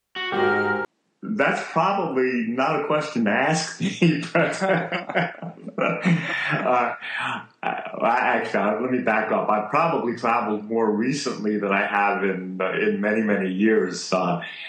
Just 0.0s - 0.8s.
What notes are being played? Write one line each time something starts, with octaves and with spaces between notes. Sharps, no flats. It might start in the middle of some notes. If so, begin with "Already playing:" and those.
F#4
C#2 G#2 F#4 G4 A#4 F6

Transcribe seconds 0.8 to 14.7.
that's probably not a question to ask me, but uh, actually, let me back up. I've probably traveled more recently than I have in uh, in many many years. Uh,